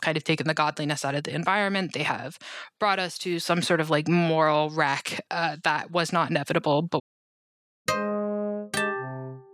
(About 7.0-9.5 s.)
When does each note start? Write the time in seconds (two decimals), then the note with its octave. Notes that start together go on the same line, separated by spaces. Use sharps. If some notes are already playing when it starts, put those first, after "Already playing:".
7.88 G#3 C5 D#5
8.74 G#3 G4 A5
8.95 C3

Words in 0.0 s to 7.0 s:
kind of taken the godliness out of the environment. They have brought us to some sort of like moral wreck uh, that was not inevitable, but